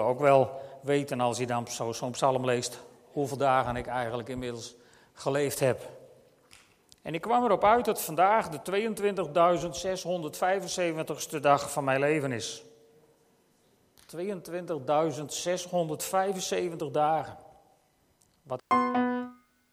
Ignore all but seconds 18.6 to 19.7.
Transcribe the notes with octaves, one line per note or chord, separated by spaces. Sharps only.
B3 C6
B3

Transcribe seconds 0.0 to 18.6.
ook wel weten, als je dan zo'n psalm leest, hoeveel dagen ik eigenlijk inmiddels geleefd heb. En ik kwam erop uit dat vandaag de 22.675ste dag van mijn leven is. 22.675 dagen. Wat